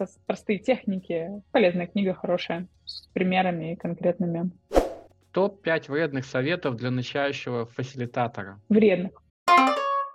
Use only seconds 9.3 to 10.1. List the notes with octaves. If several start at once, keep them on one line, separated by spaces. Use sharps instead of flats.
F4
C4
D5
C#5